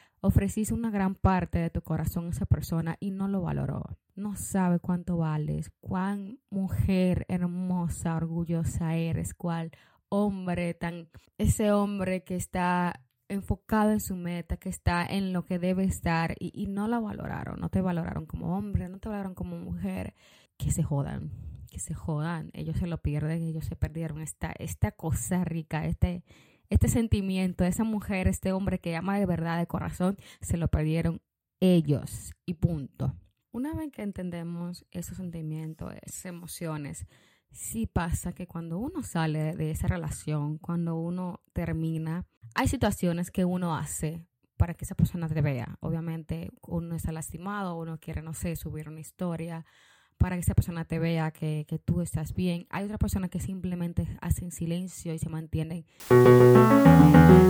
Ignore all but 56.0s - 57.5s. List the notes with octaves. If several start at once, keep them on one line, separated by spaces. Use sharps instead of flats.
B2
B2
B2
A3
C#4
E2
D3
E2
F#3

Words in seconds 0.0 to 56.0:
ofreciste una gran parte de tu corazón a esa persona y no lo valoró. No sabe cuánto vales, cuán mujer hermosa, orgullosa eres, cuál hombre, tan ese hombre que está enfocado en su meta, que está en lo que debe estar y, no la valoraron, no te valoraron como hombre, no te valoraron como mujer, que se jodan, que se jodan, ellos se lo pierden, ellos se perdieron esta, esta cosa rica, este, este sentimiento, esa mujer, este hombre que ama de verdad, de corazón, se lo perdieron ellos y punto. Una vez que entendemos esos sentimientos, esas emociones, sí pasa que cuando uno sale de esa relación, cuando uno termina, hay situaciones que uno hace para que esa persona te vea. Obviamente uno está lastimado, uno quiere, no sé, subir una historia para que esa persona te vea que, tú estás bien. Hay otra persona que simplemente hacen silencio y se mantienen